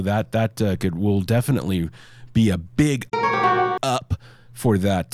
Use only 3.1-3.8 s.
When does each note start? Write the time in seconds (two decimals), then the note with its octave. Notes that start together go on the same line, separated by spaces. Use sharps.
3.13 A#4
3.23 C#5
3.33 G4
3.43 F#4